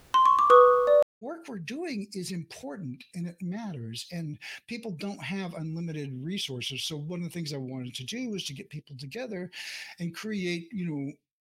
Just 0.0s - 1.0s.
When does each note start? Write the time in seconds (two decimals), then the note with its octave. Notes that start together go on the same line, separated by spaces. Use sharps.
0.14 C6
0.26 C#6
0.39 D6
0.50 B4 C#6 D#6
0.87 D5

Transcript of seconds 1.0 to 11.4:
work we're doing is important and it matters and people don't have unlimited resources. So one of the things i wanted to do was to get people together and create you know